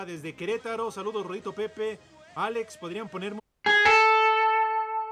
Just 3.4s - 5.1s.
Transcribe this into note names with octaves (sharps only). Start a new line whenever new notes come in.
G#4
A4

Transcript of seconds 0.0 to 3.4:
desde Querétaro. Saludos, Rodito Pepe. Alex, ¿podrían ponerme